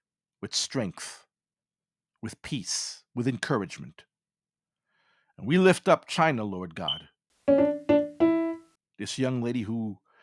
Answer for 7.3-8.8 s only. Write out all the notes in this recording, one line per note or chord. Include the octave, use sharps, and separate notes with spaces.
C#4
D4
D4
E4